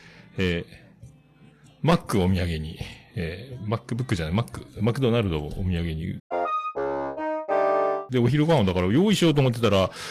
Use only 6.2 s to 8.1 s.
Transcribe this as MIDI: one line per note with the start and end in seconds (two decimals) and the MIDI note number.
6.31 6.45 41
6.31 6.45 70
6.31 6.45 75
6.31 6.45 77
6.46 6.67 87
6.76 7.09 37
7.18 7.37 63
7.49 7.99 50
7.49 7.99 55
7.49 7.99 57
7.49 7.99 63
7.49 7.99 67